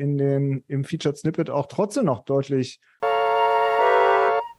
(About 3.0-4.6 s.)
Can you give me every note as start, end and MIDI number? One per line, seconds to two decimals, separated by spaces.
3.03 4.39 69
3.03 4.39 73
3.03 4.39 77
3.03 4.50 82
3.79 4.28 67
3.79 4.28 71
3.79 4.28 76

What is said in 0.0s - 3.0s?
in den, im Featured Snippet auch trotzdem noch deutlich